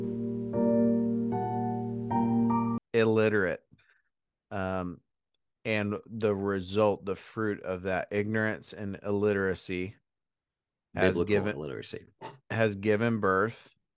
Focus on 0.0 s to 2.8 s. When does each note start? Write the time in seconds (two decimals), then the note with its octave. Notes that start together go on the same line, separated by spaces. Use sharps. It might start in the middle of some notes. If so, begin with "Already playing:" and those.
Already playing: A#2 G3 A#3
0.53 A#2 G3 A#3 A#4 D5
1.32 A#2 G3 A#3 F#5 A5
2.10 A#2 G3 A#3 G5 A#5
2.50 A#5 D6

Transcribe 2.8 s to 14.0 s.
Illiterate. Um and the result, the fruit of that ignorance and illiteracy has Biblical given illiteracy has given birth